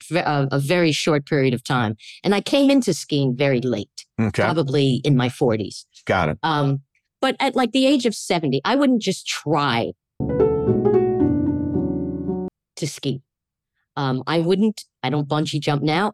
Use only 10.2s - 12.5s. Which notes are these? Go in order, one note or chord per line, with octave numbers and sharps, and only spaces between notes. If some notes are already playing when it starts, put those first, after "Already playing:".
Already playing: E1 D2 C#3
B4
A4
B1 A2 G#3 F#4
G#4
F#4
F#1 E2 B2 D4
D4
E2 C#3 F#3
F#3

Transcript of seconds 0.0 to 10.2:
a, a very short period of time, and I came into skiing very late, Okay. probably in my forties. Got it. Um, but at like the age of seventy, I wouldn't just try